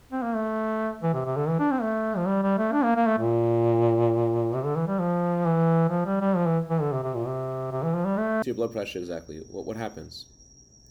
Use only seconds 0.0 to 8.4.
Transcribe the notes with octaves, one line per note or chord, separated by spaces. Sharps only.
C4
A#3
A3
E3
C3
C3
D3
E3
D4
C4
A3
F3
G3
G3
A3
D4
A#3
A#3
A3
A#2
C3
D3
E3
G3
F3
E3
F3
G3
G3
F3
E3
E3
D3
C3
C3
A#2
C3
C3
E3
F3
G3
A3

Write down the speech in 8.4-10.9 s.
to your blood pressure exactly? What, what happens?